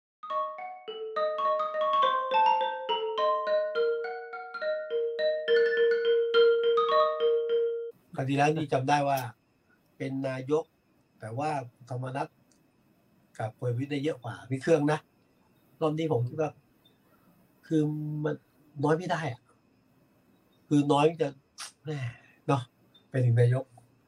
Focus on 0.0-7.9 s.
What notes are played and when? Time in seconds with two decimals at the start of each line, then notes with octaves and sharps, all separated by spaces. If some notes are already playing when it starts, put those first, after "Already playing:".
0.23 D#6
0.30 D#5 C#6
0.58 F#5
0.88 A4
1.16 D#5 D#6
1.38 C#6
1.45 D#5
1.59 D#6
1.74 D#5
1.81 C#6
1.93 C#6
2.02 C5 C6
2.31 C5 A5
2.46 A#5
2.61 C5
2.89 A4 A#5
3.18 D#5 C6
3.47 D#5 F#6
3.75 A#4 F6
4.04 F#5 F#6
4.33 F#5 F6
4.54 F6
4.62 D#5 F#6
4.90 A#4
5.19 D#5
5.48 A#4 A6
5.56 F#6
5.66 A6
5.77 A#4
5.91 F#6
6.05 A#4
6.34 A#4 F6
6.64 A#4
6.77 D#6
6.89 D#5 C#6
7.00 D#6
7.20 A#4
7.49 A#4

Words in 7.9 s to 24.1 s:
คราวที่แล้วนี่จำได้ว่าเป็นนายกแต่ว่าธรรมนัฐกับพลวิทย์ได้เยอะกว่ามีเครื่องนะรอบนี้ผมคิดว่าคือมันน้อยไม่ได้อะคือน้อยจะเนาะไปถึงนายก